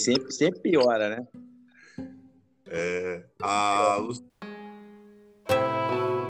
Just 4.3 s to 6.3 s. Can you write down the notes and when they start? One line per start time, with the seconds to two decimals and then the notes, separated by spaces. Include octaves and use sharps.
4.42 G#3
5.49 A2 C3 E4 C5 E5
5.89 B3 F#4 A5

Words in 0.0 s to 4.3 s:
Sempre, sempre piora, né? É, a